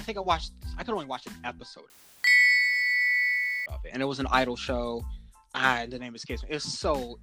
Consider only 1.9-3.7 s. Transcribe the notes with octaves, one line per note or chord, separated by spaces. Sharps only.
B6 C#7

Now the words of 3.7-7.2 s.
of it, and it was an idol show. Ah, the name escapes me. It's so